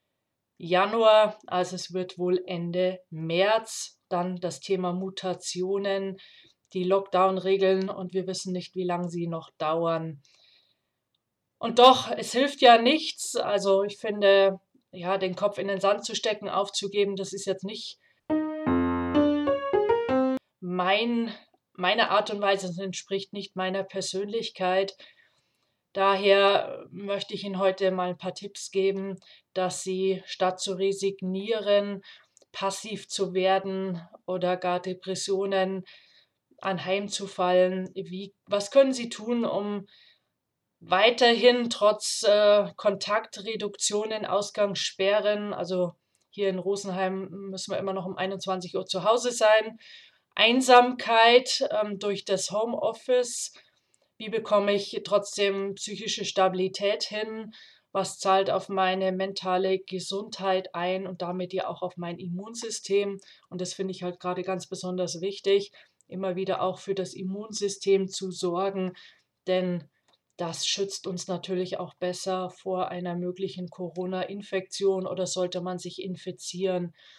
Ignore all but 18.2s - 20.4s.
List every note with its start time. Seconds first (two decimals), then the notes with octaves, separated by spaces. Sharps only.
18.30 D#4
18.67 F2
19.15 D4
19.47 C#5
19.73 G#4
19.89 A#4
20.09 C4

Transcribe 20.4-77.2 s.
mein, meine Art und Weise, das entspricht nicht meiner Persönlichkeit. Daher möchte ich Ihnen heute mal ein paar Tipps geben, dass Sie statt zu resignieren, passiv zu werden oder gar Depressionen anheimzufallen? Wie, was können Sie tun, um weiterhin trotz äh, Kontaktreduktionen, Ausgangssperren, also hier in Rosenheim müssen wir immer noch um 21 Uhr zu Hause sein, Einsamkeit ähm, durch das Homeoffice, wie bekomme ich trotzdem psychische Stabilität hin, was zahlt auf meine mentale Gesundheit ein und damit ja auch auf mein Immunsystem. Und das finde ich halt gerade ganz besonders wichtig, immer wieder auch für das Immunsystem zu sorgen, denn das schützt uns natürlich auch besser vor einer möglichen Corona-Infektion oder sollte man sich infizieren